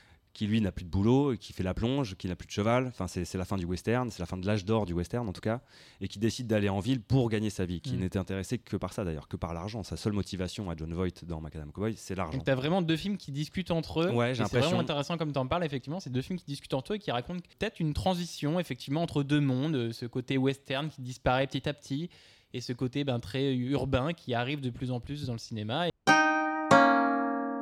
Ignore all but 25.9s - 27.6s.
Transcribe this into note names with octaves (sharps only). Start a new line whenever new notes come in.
D#4 G5
A#3 C#4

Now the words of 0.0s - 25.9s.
qui lui n'a plus de boulot, qui fait la plonge, qui n'a plus de cheval. Enfin, c'est la fin du western, c'est la fin de l'âge d'or du western en tout cas, et qui décide d'aller en ville pour gagner sa vie, qui Mm. n'était intéressé que par ça d'ailleurs, que par l'argent. Sa seule motivation à John Voight dans Macadam Cowboy, c'est l'argent. Donc t'as vraiment deux films qui discutent entre eux. Ouais, j'ai C'est vraiment intéressant comme t'en parles, effectivement. C'est deux films qui discutent entre eux et qui racontent peut-être une transition, effectivement, entre deux mondes. euh, Ce côté western qui disparaît petit à petit et ce côté ben, très urbain qui arrive de plus en plus dans le cinéma